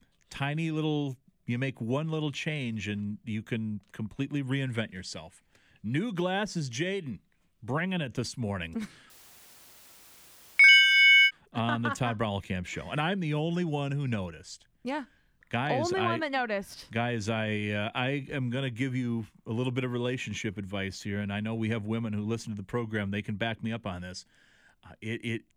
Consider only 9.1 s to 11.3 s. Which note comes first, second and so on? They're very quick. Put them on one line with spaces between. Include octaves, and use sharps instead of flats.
C#7 G6 F#7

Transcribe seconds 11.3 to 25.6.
on the Todd Camp show, and I'm the only one who noticed. Yeah. Guys, Only I, one that noticed. guys, I uh, I am going to give you a little bit of relationship advice here, and I know we have women who listen to the program; they can back me up on this. Uh, it it